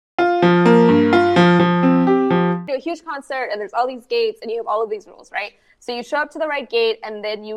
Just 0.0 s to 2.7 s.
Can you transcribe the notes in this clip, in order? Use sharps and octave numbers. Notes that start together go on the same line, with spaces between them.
F4
F3
A#3
G2
F4
F3
F3
C4
G4
F3